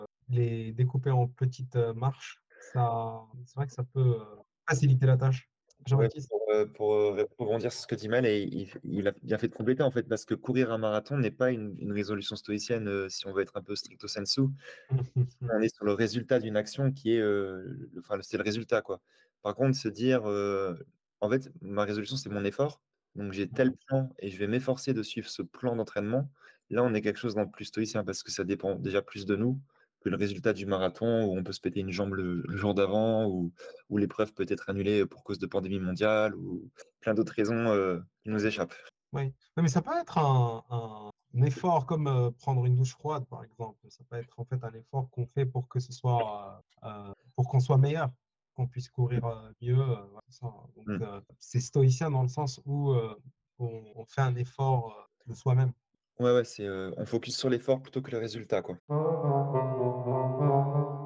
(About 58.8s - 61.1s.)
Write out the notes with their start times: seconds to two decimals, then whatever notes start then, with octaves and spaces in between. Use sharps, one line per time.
58.90 D3
58.97 D#3
59.06 E3
59.23 D3
59.30 C#3
59.54 C3
59.77 B2
60.05 B2
60.13 C3
60.39 D3
60.49 C#3
60.73 D3